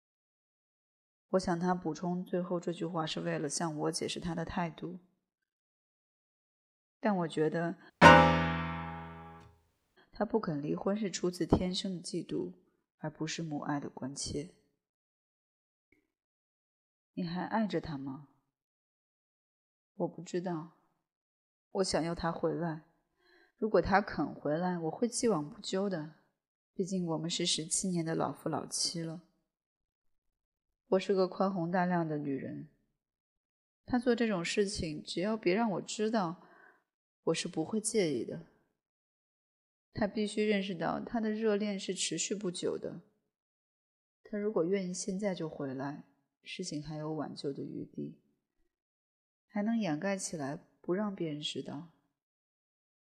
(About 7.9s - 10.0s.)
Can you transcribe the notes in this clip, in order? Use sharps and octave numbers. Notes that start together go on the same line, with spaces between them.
E2 E3 D4 C5 A#5 F#6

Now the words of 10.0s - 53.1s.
他不肯离婚是出自天生的嫉妒，而不是母爱的关切。你还爱着他吗？我不知道。我想要他回来。如果他肯回来，我会既往不咎的。毕竟我们是十七年的老夫老妻了。我是个宽宏大量的女人。他做这种事情，只要别让我知道，我是不会介意的。他必须认识到，他的热恋是持续不久的。他如果愿意现在就回来，事情还有挽救的余地，还能掩盖起来，不让别人知道。